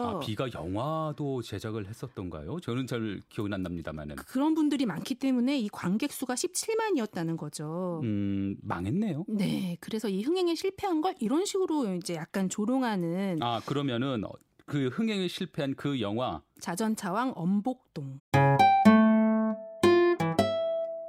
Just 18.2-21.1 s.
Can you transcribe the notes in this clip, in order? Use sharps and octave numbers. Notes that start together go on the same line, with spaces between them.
C#3
G5
A3
F4
E3
E5